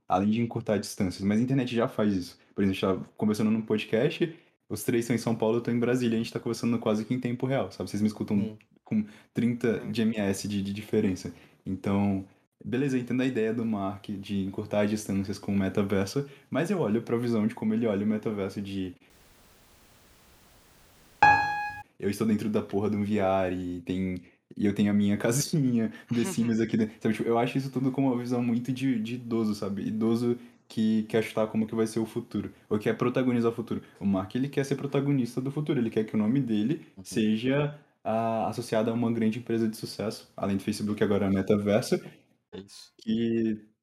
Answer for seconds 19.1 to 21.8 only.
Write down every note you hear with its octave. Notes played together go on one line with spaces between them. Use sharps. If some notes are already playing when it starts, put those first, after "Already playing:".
G#5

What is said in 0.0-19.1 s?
Além de encurtar distâncias. Mas a internet já faz isso. Por exemplo, a gente tá conversando num podcast, os três estão em São Paulo, eu tô em Brasília, a gente tá conversando quase que em tempo real, sabe? Vocês me escutam Hum. com 30 de ms de, de diferença. Então, beleza, entendo a ideia do Mark de encurtar as distâncias com o metaverso, mas eu olho pra visão de como ele olha o metaverso de